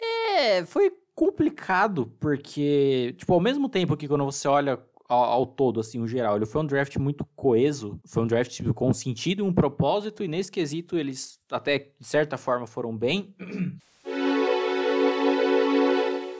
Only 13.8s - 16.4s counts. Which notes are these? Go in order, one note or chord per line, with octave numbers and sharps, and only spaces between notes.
C#4 F#4 A4 B4